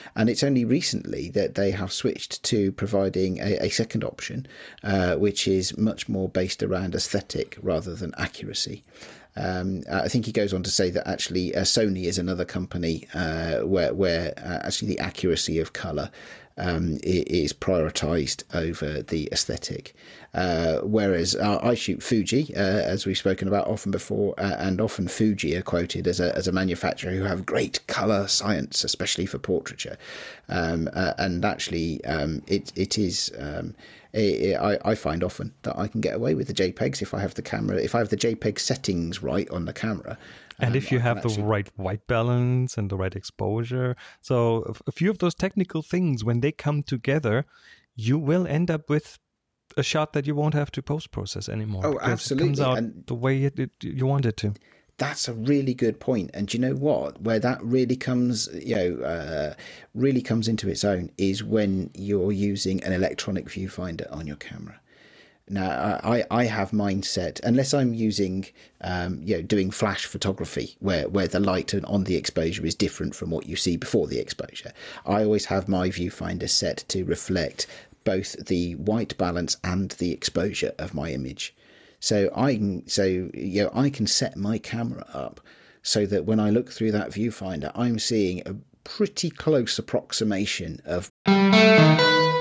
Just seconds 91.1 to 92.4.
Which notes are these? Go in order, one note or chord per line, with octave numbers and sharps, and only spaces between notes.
G3
A3
D#3
B4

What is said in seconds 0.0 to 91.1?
and it's only recently that they have switched to providing a, a second option, uh, which is much more based around aesthetic rather than accuracy. Um, I think he goes on to say that actually uh, Sony is another company uh, where where uh, actually the accuracy of color um, is prioritized over the aesthetic. Uh, whereas I shoot Fuji, uh, as we've spoken about often before, uh, and often Fuji are quoted as a, as a manufacturer who have great color science, especially for portraiture. Um, and actually, um, it, it is. Um, it, I, I, find often that I can get away with the JPEGs if I have the camera, if I have the JPEG settings right on the camera. And um, if you have actually... the right white balance and the right exposure. So, a few of those technical things, when they come together, you will end up with a shot that you won't have to post process anymore. Oh, absolutely. It comes out and the way it, it, you want it to that's a really good point. And you know what? Where that really comes, you know, uh, really comes into its own is when you're using an electronic viewfinder on your camera. Now, I, I have mine set, unless I'm using, um, you know, doing flash photography where, where the light on the exposure is different from what you see before the exposure. I always have my viewfinder set to reflect both the white balance and the exposure of my image. So I can, so you know, I can set my camera up so that when I look through that viewfinder, I'm seeing a pretty close approximation of